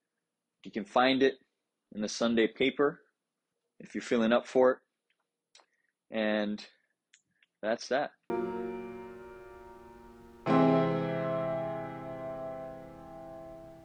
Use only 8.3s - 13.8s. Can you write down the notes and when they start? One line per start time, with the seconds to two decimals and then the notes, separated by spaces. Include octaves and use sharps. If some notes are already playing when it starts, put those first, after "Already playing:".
Already playing: A#2 F#3 A#3
10.46 C3 E3 G#3 C4